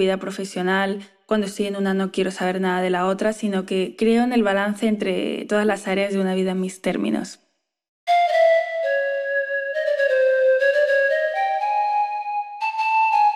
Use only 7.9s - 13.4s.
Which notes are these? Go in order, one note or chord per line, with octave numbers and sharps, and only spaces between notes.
F5
D#5
E5
C#5
D#5
D5
C#5
C5
C#5
D5
C#5
D#5
G5
G#5
A5
A5
G#5